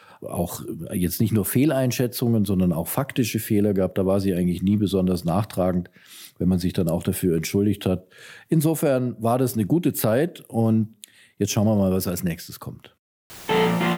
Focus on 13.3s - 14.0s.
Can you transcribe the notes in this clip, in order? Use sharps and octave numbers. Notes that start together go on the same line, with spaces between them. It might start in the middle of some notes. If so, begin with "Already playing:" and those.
A#2 F3 A#3 A4
F3 A#3 F4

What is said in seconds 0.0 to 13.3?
auch jetzt nicht nur Fehleinschätzungen, sondern auch faktische Fehler gehabt. Da war sie eigentlich nie besonders nachtragend, wenn man sich dann auch dafür entschuldigt hat. Insofern war das eine gute Zeit und jetzt schauen wir mal, was als nächstes kommt.